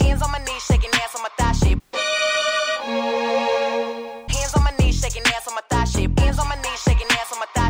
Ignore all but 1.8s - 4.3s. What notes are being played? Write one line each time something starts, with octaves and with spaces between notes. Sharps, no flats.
D#5 D6 F#6
A#3 C#5 G#5